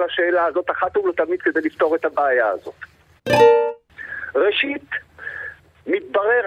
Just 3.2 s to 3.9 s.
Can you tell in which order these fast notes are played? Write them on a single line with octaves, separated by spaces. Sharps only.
C5 D5 G#5 A5 A#4